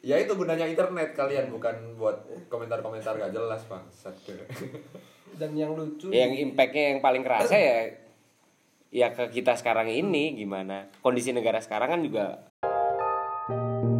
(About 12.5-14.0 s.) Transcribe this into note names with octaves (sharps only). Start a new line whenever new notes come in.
G4 A#4 C5 D#5 F5 G#5
A5 D#6
A#2 G4 D#5
A#2